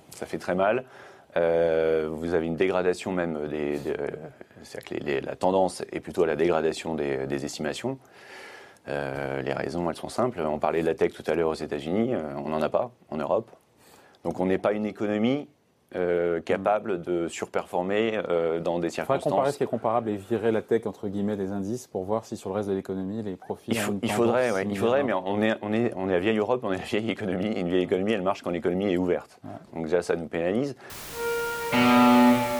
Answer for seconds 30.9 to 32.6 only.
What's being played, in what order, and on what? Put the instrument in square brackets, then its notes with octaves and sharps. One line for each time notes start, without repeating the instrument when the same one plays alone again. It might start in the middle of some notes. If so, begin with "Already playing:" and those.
[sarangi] A#4
[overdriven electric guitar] B2 [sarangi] D5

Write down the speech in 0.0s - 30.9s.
Ça fait très mal. Vous avez une dégradation même des, c'est-à-dire que la tendance est plutôt à la dégradation des, estimations. Euh, les raisons, elles sont simples. On parlait de la tech tout à l'heure aux États-Unis, euh, on n'en a pas en Europe. Donc on n'est pas une économie euh, capable de surperformer euh, dans des Il circonstances. comparer ce qui est comparable et virer la tech entre guillemets des indices pour voir si sur le reste de l'économie les profits. Il, ont il faudrait, ouais, il faudrait, mais on est, on est, on est la vieille Europe, on est la vieille économie. Et une vieille économie, elle marche quand l'économie est ouverte. Donc déjà, ça nous pénalise.